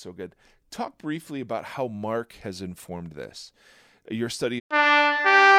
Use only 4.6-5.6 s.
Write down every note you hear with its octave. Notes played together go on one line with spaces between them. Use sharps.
D4
G4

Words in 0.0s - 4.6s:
so good talk briefly about how mark has informed this your study